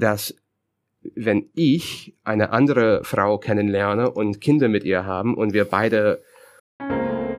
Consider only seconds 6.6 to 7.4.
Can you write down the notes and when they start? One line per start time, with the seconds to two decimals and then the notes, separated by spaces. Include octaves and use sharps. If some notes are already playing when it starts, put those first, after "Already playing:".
6.80 C#4
6.89 C#2 A#3 C4
7.09 A3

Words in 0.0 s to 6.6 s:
dass wenn ich eine andere Frau kennenlerne und Kinder mit ihr haben und wir beide